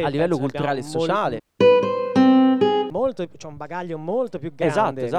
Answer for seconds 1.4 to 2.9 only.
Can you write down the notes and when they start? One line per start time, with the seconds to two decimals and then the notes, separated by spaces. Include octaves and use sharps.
1.60 B4
1.83 C5
2.16 C4
2.61 G#4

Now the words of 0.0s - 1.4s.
A livello culturale e mol- sociale.